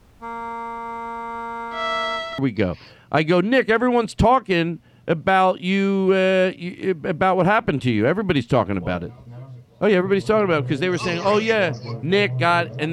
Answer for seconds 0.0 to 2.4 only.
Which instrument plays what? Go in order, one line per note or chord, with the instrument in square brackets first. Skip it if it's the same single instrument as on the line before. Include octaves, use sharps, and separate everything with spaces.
[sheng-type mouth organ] A#3
[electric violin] E5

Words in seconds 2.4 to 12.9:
we go. I go, Nick, everyone's talking about you, uh, you about what happened to you. Everybody's talking about it. Oh yeah, everybody's talking about it because they were saying, "Oh yeah, Nick got," and